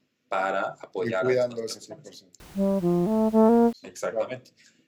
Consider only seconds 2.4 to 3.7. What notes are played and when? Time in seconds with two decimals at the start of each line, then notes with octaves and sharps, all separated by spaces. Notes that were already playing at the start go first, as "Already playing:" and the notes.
2.55 G3
2.81 F3
3.06 A3
3.32 A3
3.49 A#3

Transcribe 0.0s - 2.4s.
para apoyar. Y cuidando ese 100%.